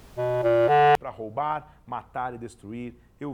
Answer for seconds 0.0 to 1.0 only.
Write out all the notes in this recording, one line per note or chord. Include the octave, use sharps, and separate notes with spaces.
B2
A#2
D3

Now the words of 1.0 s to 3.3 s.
para roubar, matar e destruir. Eu